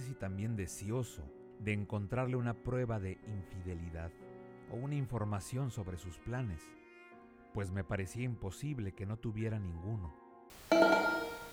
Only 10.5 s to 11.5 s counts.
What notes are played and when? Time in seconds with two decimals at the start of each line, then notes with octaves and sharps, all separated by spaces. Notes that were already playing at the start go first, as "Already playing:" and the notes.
10.72 E4
10.82 A#4
10.92 A#4